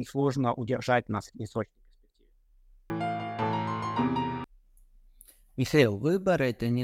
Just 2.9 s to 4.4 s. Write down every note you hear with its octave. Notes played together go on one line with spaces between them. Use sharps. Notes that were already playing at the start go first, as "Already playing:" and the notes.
Already playing: A2 E3
F5
F5
A2 E3 A5
A#5
C6
C6
E2 C3 E3 A#5
A#5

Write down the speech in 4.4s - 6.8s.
Михаил, выборы— это не